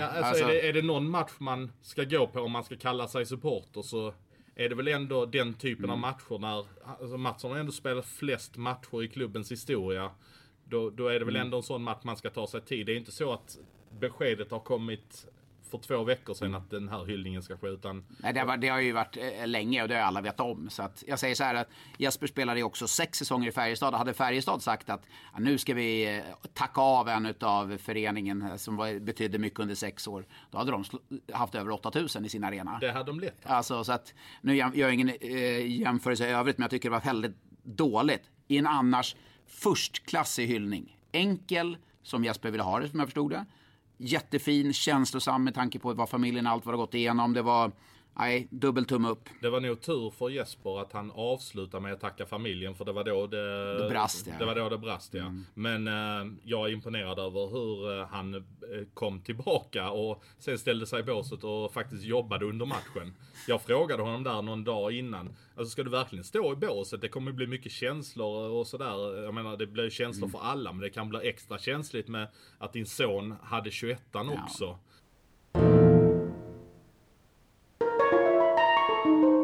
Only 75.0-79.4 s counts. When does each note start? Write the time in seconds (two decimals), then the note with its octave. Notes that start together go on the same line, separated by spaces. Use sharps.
75.55 E2 A#2 F3 A3 D#4
77.81 A#4
77.99 C#5
78.12 F4
78.26 E5
78.40 B5
78.57 A#5
78.77 C#6
78.89 A4
79.05 D#4
79.23 C5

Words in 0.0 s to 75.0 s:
Ja, alltså, alltså... Är, det, är det någon match man ska gå på om man ska kalla sig supporter så är det väl ändå den typen av matcher när, alltså Mattsson har ändå spelat flest matcher i klubbens historia. Då, då är det väl Mm. ändå en sån match man ska ta sig tid. Det är inte så att beskedet har kommit för två veckor sedan att den här hyllningen ska ske utan... Nej, det, har, varit- det har ju varit eh, länge och det har alla vetat om. Så att jag säger så här att Jesper spelade ju också sex säsonger i Färjestad. Hade Färjestad sagt att ja, nu ska vi eh, tacka av en av föreningen eh, som var, betydde mycket under sex år. Då hade de haft över 8000 i sin arena. Det hade de lätt. Alltså, så att, nu gör jag ingen eh, jämförelse i övrigt, men jag tycker det var väldigt dåligt. I en annars förstklassig hyllning. Enkel, som Jesper ville ha det, som jag förstod det. Jättefin, känslosam med tanke på vad familjen allt vad det gått igenom. Det var, nej, dubbel tumme upp. Det var nog tur för Jesper att han avslutade med att tacka familjen för det var då det... Det brast, ja. Det var då det brast ja. Men eh, jag är imponerad över hur eh, han eh, kom tillbaka och sen ställde sig i båset och faktiskt jobbade under matchen. Jag frågade honom där någon dag innan. Alltså ska du verkligen stå i båset? Det kommer bli mycket känslor och sådär. Jag menar det blir känslor för alla men det kan bli extra känsligt med att din son hade 21 också.